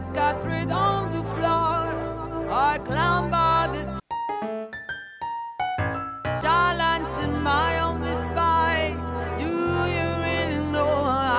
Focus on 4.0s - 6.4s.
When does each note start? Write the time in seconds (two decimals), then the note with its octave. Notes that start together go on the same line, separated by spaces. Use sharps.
4.11 A#5
4.29 G#4
4.42 A3
4.73 A6
4.89 G6
5.22 A#5
5.60 F#5
5.78 A1
5.95 E6
6.25 B1